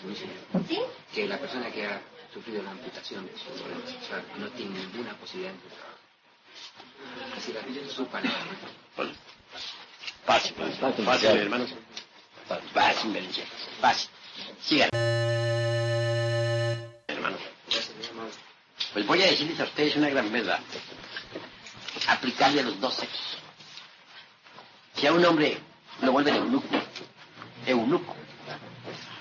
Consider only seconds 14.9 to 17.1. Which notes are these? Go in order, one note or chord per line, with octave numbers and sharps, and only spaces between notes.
A#2 D5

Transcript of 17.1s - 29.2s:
hermanos. Pues voy a decirles a ustedes una gran verdad. Aplicarle a los dos sexos. Si a un hombre lo vuelven eunuco, eunuco,